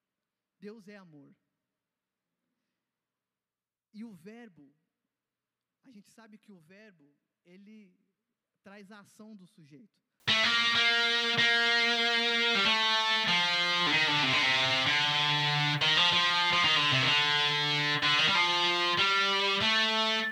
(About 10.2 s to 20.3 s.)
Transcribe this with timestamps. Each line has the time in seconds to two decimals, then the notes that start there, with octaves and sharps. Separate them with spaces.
10.28 A3
10.43 A#3
10.75 A#3
11.39 A#3
12.55 G3
12.65 A3
13.28 F3
13.87 D3
13.91 D#3
14.07 D3
14.23 C3
14.33 D3
14.42 C3
14.87 D3
15.81 D#3
15.97 F3
16.13 F3
16.53 F3
16.65 D#3
16.76 D3
16.92 C3
17.02 D#3
17.08 D3
18.03 D3
18.18 D#3
18.28 G3
18.35 F3
18.98 G3
19.61 A3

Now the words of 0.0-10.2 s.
Deus é amor. E o verbo, a gente sabe que o verbo, ele traz a ação do sujeito.